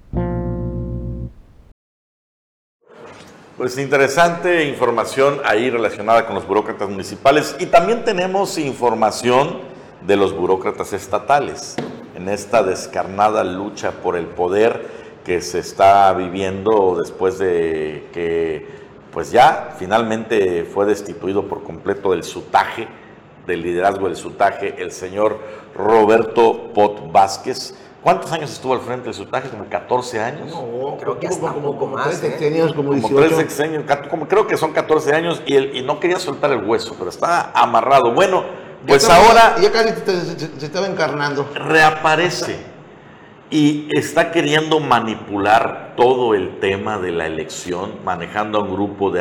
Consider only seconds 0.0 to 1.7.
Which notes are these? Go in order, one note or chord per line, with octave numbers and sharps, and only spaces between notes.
B1 A#2 D#3 F3